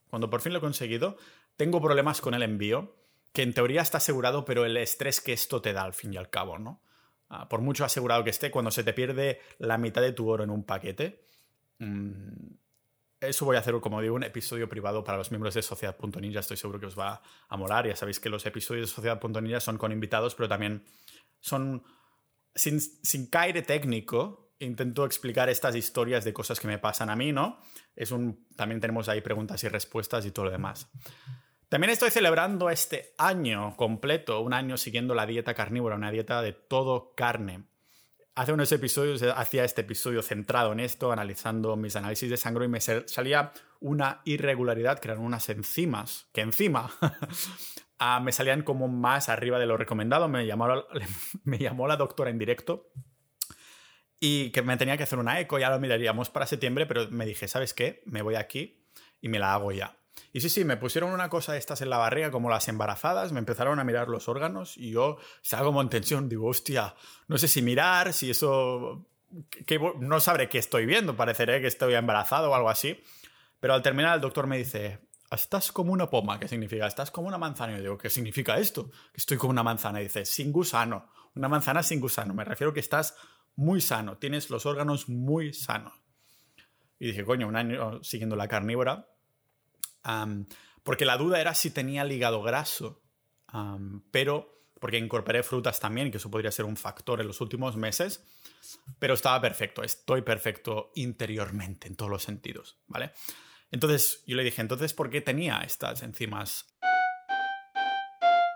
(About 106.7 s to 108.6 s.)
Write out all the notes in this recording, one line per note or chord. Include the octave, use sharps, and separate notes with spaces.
F#5
G5
G5
F5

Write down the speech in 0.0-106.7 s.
cuando por fin lo he conseguido, tengo problemas con el envío que en teoría está asegurado, pero el estrés que esto te da al fin y al cabo, ¿no? Ah, por mucho asegurado que esté, cuando se te pierde la mitad de tu oro en un paquete, mm, eso voy a hacer, como digo, un episodio privado para los miembros de Sociedad.ninja. Estoy seguro que os va a molar. Ya sabéis que los episodios de Sociedad.ninja son con invitados, pero también son sin, sin caer técnico. Intento explicar estas historias de cosas que me pasan a mí, ¿no? Es un, también tenemos ahí preguntas y respuestas y todo lo demás. También estoy celebrando este año completo, un año siguiendo la dieta carnívora, una dieta de todo carne. Hace unos episodios hacía este episodio centrado en esto, analizando mis análisis de sangre y me salía una irregularidad, que eran unas enzimas, que encima ah, me salían como más arriba de lo recomendado. Me llamó, la doctora en directo y que me tenía que hacer una eco, ya lo miraríamos para septiembre, pero me dije, ¿sabes qué? Me voy aquí y me la hago ya. Y sí, sí, me pusieron una cosa de estas en la barriga, como las embarazadas, me empezaron a mirar los órganos y yo salgo como en tensión, digo, hostia, no sé si mirar, si eso... Que, no sabré qué estoy viendo, pareceré que estoy embarazado o algo así. Pero al terminar el doctor me dice, estás como una poma, ¿qué significa? Estás como una manzana. Y yo digo, ¿qué significa esto? Que estoy como una manzana. Y dice, sin gusano. Una manzana sin gusano. Me refiero que estás muy sano, tienes los órganos muy sanos. Y dije, coño, un año siguiendo la carnívora, porque la duda era si tenía el hígado graso, pero porque incorporé frutas también, que eso podría ser un factor en los últimos meses, pero estaba perfecto, estoy perfecto interiormente en todos los sentidos, ¿vale? Entonces yo le dije, entonces, ¿por qué tenía estas enzimas